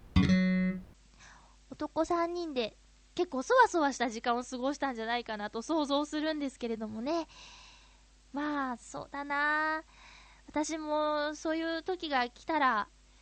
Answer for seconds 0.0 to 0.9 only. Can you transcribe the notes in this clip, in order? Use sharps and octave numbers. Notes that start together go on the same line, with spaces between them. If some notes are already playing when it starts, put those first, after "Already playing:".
F#2
C#3
F#3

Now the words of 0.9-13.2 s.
男3人で 結構そわそわした時間を過ごしたんじゃないかなと想像するんですけれどもね。まあ、そうだな私もそういう時が来たら、